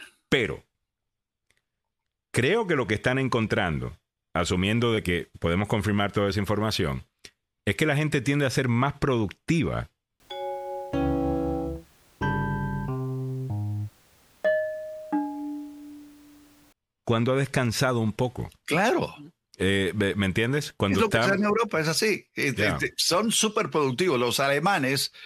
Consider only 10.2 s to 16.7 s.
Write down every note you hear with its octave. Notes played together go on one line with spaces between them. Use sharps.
F#4 C#5 G#5
C#2 E3 C#4 G5
G1 C#3 G3 A5 B5 G6
C3
G#2
D#5
D4